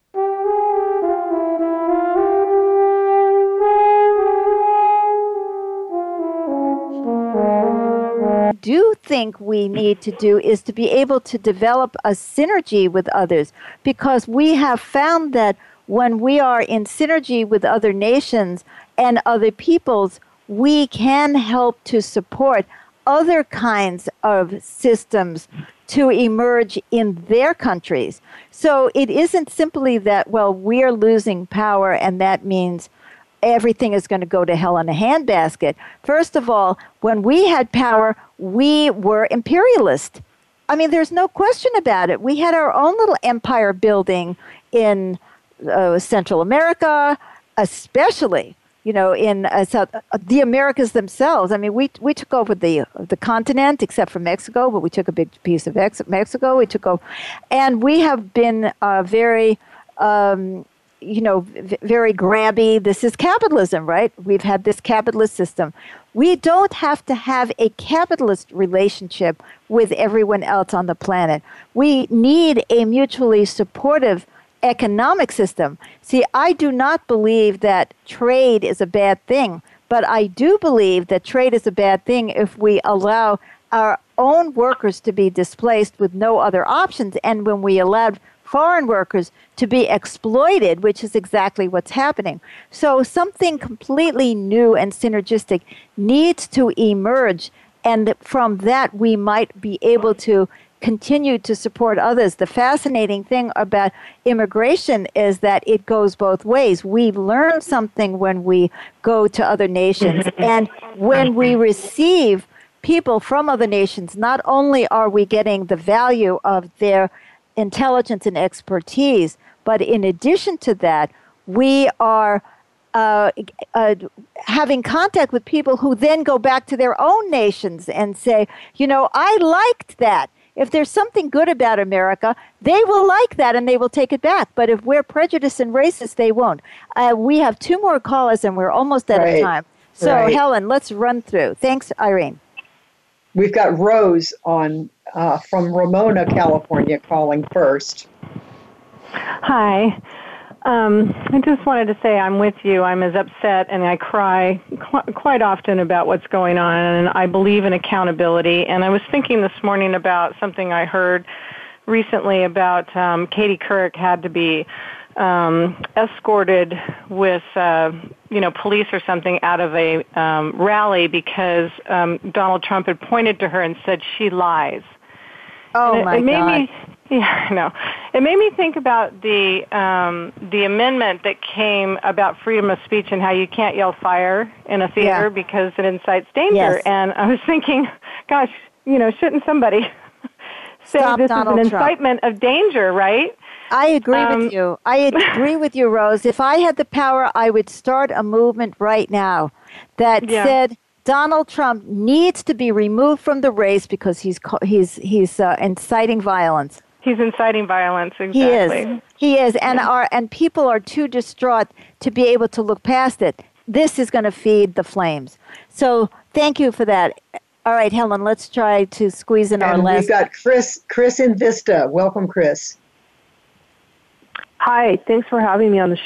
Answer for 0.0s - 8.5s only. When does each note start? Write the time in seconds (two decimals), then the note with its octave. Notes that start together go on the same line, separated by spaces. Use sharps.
0.15 G4
0.44 G#4
0.73 G4
1.02 F4
1.31 E4
1.59 E4
1.88 F4
2.17 G4
2.45 G4
3.61 G#4
4.18 G4
4.47 G#4
5.33 G4
5.91 F4
6.19 E4
6.48 C#4
7.05 A#3
7.34 G#3
7.63 A#3
8.20 G#3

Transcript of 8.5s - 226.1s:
do think we need to do is to be able to develop a synergy with others because we have found that when we are in synergy with other nations and other peoples, we can help to support other kinds of systems to emerge in their countries. So it isn't simply that, well, we're losing power and that means everything is going to go to hell in a handbasket. First of all, when we had power, we were imperialist. I mean, there's no question about it. We had our own little empire building in uh, Central America, especially you know, in uh, South, uh, the Americas themselves. I mean, we we took over the the continent except for Mexico, but we took a big piece of ex- Mexico. We took over, and we have been uh, very. Um, you know, v- very grabby. This is capitalism, right? We've had this capitalist system. We don't have to have a capitalist relationship with everyone else on the planet. We need a mutually supportive economic system. See, I do not believe that trade is a bad thing, but I do believe that trade is a bad thing if we allow our own workers to be displaced with no other options and when we allowed foreign workers to be exploited, which is exactly what's happening. So something completely new and synergistic needs to emerge and from that we might be able to continue to support others. The fascinating thing about immigration is that it goes both ways. We learn something when we go to other nations, and when we receive people from other nations, not only are we getting the value of their intelligence and expertise, but in addition to that, we are. Uh, uh, having contact with people who then go back to their own nations and say, you know, I liked that if there's something good about America, they will like that and they will take it back. But if we're prejudiced and racist, they won't. Uh, we have two more callers and we're almost out right. of time. So, right. Helen, let's run through. Thanks, Irene. We've got Rose on uh, from Ramona, California, calling first. Hi. Um, I just wanted to say I'm with you. I'm as upset and I cry qu- quite often about what's going on, and I believe in accountability. And I was thinking this morning about something I heard recently about um, Katie Couric had to be um, escorted with, uh, you know, police or something out of a um, rally because um, Donald Trump had pointed to her and said she lies. Oh it, my it made God. Me, yeah, I know. It made me think about the um, the amendment that came about freedom of speech and how you can't yell fire in a theater yeah. because it incites danger. Yes. And I was thinking, gosh, you know, shouldn't somebody say Stop this Donald is an Trump. incitement of danger, right? I agree um, with you. I agree with you, Rose. If I had the power, I would start a movement right now that yeah. said Donald Trump needs to be removed from the race because he's he's he's uh, inciting violence. He's inciting violence. Exactly. He is. He is, and yeah. our and people are too distraught to be able to look past it. This is going to feed the flames. So thank you for that. All right, Helen, let's try to squeeze in and our last. We've got Chris. Chris in Vista. Welcome, Chris. Hi. Thanks for having me on the